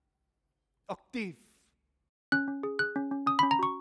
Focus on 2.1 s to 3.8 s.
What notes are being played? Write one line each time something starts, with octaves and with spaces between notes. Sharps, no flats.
C#4 F#6
C#4
G#4
G#4 F#6
C#4
C#4
C#4 D#6
B5
C#4
A#5
F#4 C#6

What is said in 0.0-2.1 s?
aktief